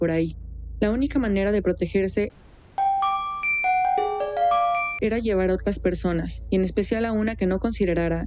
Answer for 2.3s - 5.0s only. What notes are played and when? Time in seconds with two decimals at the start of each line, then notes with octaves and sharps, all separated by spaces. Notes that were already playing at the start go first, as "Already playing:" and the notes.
2.78 G5
3.02 D6
3.43 D7
3.64 F#5
3.85 G5
3.98 G#4
4.20 D5
4.37 F5
4.51 D6
4.75 D7